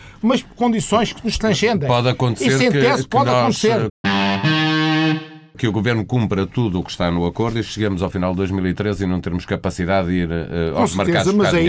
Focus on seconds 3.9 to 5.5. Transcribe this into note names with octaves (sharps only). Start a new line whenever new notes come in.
G2
D#3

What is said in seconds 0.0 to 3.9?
mas por condições que nos transcendem. Pode acontecer que, que, pode nós, acontecer.